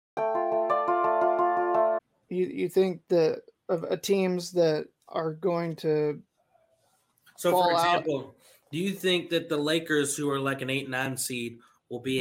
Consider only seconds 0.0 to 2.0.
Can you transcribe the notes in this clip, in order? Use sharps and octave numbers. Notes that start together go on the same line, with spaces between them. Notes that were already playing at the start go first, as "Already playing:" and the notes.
A3 G5
F4
A3
F4 D5
F4
A3
F4
F4
F4
A3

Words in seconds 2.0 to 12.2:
you you think that of uh, teams that are going to So, for fall out. example, do you think that the Lakers, who are like an eight nine seed, will be